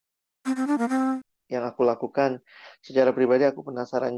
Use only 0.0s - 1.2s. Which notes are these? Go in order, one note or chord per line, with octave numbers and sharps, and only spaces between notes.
C4
C4
D4
A#3
C4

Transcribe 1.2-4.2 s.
yang aku lakukan? Secara pribadi aku penasaran